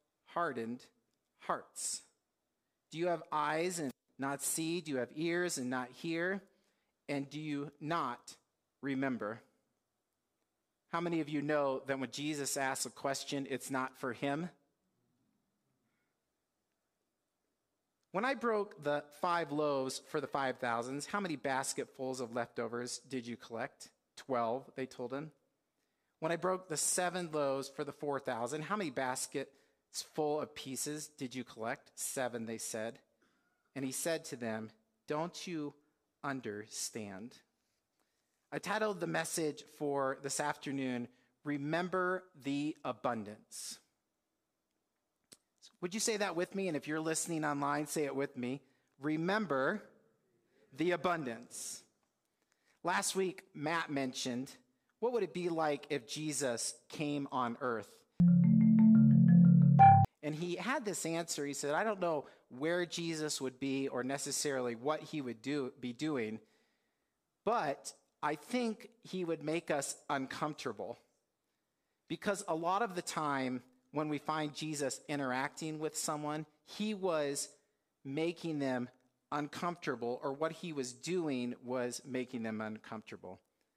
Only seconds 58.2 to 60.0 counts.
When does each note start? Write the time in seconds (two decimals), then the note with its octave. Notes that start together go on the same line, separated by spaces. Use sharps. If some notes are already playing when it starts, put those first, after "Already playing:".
Already playing: F3
58.28 C#3
58.44 A3
58.61 A3
58.79 A3
58.95 C#3
59.11 F3
59.28 F3
59.45 C#3
59.62 C#3
59.79 G#2 G5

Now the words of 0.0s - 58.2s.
hardened hearts? Do you have eyes and not see? Do you have ears and not hear? And do you not remember? How many of you know that when Jesus asks a question, it's not for him? When I broke the five loaves for the five thousands, how many basketfuls of leftovers did you collect? Twelve, they told him. When I broke the seven loaves for the four thousand, how many baskets full of pieces did you collect? Seven, they said. And he said to them, Don't you understand? I titled the message for this afternoon, Remember the Abundance. Would you say that with me? And if you're listening online, say it with me. Remember the abundance. Last week, Matt mentioned what would it be like if Jesus came on earth?